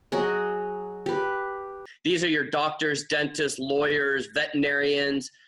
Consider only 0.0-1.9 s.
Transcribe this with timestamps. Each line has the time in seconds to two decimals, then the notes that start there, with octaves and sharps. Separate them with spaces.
0.12 F#3 F#4 G#4 D#5
1.06 G4 B4